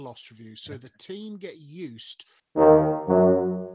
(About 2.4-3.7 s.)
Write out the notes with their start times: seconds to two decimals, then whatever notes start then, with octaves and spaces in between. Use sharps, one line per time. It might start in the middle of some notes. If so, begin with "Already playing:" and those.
2.56 D#2 D#3
3.07 F#2 F#3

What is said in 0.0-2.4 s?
loss reviews. So the team get used